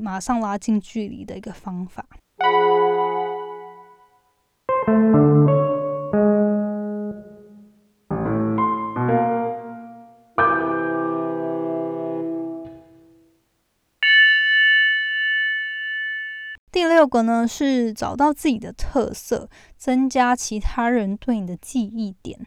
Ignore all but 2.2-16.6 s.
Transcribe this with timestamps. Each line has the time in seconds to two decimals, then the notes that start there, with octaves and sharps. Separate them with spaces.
2.41 F3 G#4 F#5 B5
4.69 C5
4.88 A3
5.14 D3
5.48 C#5
6.13 G#3
8.11 A1
8.25 A2
8.58 C6
8.96 B2
9.08 A#3
10.38 C3 E3 E4 D6 G6
14.03 A6 C#7 F7 F#7